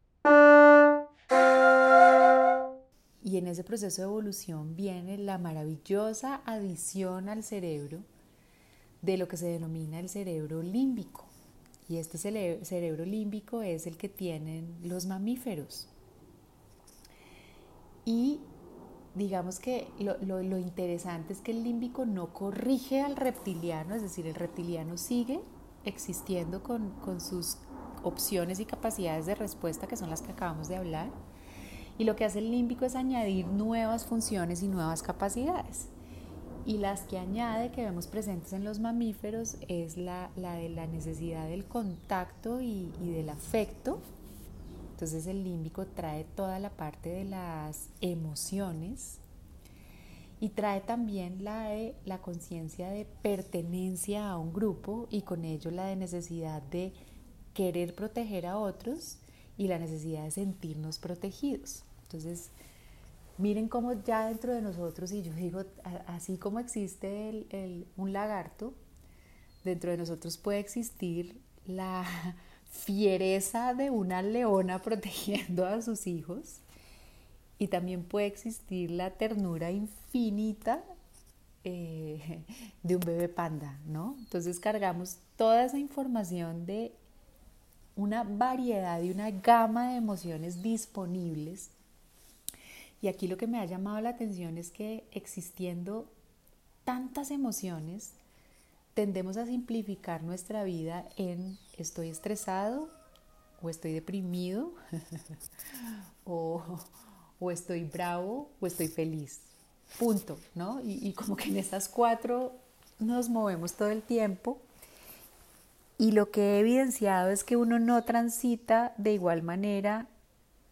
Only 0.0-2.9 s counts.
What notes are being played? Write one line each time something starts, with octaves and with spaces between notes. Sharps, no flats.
D4
C4 F5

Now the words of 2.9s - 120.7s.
y en ese proceso de evolución viene la maravillosa adición al cerebro de lo que se denomina el cerebro límbico. Y este cerebro límbico es el que tienen los mamíferos. Y digamos que lo, interesante es que el límbico no corrige al reptiliano, es decir, el reptiliano sigue existiendo con, con sus opciones y capacidades de respuesta que son las que acabamos de hablar. Y lo que hace el límbico es añadir nuevas funciones y nuevas capacidades. Y las que añade, que vemos presentes en los mamíferos, es la, de la necesidad del contacto y, y del afecto. Entonces el límbico trae toda la parte de las emociones y trae también la de la conciencia de pertenencia a un grupo y con ello la de necesidad de querer proteger a otros y la necesidad de sentirnos protegidos. Entonces, miren cómo ya dentro de nosotros, y yo digo, así como existe un lagarto, dentro de nosotros puede existir la fiereza de una leona protegiendo a sus hijos y también puede existir la ternura infinita eh, de un bebé panda, ¿no? Entonces cargamos toda esa información de una variedad y una gama de emociones disponibles. Y aquí lo que me ha llamado la atención es que existiendo tantas emociones, tendemos a simplificar nuestra vida en estoy estresado o estoy deprimido o, estoy bravo o estoy feliz. Punto, ¿no? Y, y como que en esas cuatro nos movemos todo el tiempo y lo que he evidenciado es que uno no transita de igual manera